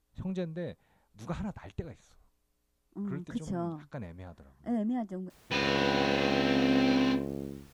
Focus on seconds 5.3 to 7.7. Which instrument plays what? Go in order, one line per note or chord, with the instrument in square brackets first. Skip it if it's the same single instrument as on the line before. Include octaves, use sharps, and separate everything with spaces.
[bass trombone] C#2 [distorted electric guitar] C4 B4